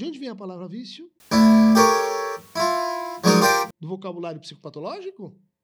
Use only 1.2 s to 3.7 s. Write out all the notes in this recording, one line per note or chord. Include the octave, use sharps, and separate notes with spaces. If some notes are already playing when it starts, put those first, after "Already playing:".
D2 D4 E4
G4 A4 A#4 C#5
E4 F4
F3 F#3 G#3 D4 D#4 A#4
F4 G4 A#4 C5 D5 G5